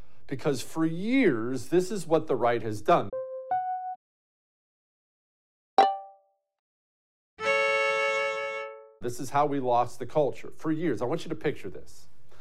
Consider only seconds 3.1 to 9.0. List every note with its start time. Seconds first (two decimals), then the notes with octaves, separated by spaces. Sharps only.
3.13 C5
3.51 F#5
5.78 D5 E5 G5
7.41 A4 C#5